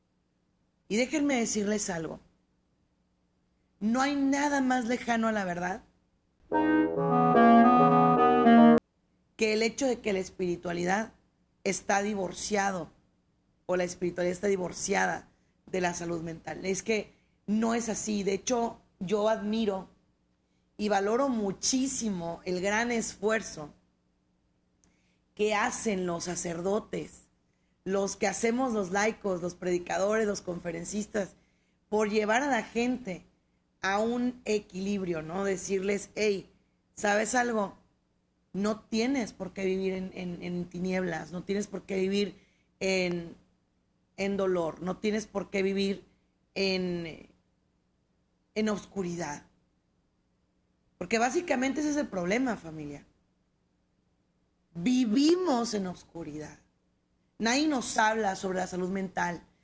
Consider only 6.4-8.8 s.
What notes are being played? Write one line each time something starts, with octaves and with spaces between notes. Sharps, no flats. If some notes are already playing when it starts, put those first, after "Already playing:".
E2 D#4
C#3 E3
B3
C#2 A#3
B3
C#3 E3
B3
D#2 B3
A#3
D#3